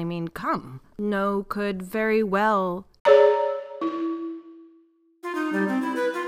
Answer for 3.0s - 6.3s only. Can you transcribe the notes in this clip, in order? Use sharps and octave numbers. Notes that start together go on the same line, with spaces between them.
G#4 C#5 D5 A#5
E4
F4
D#4
G3
C4
E4
B4
F4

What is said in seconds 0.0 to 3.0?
mean come. No could very well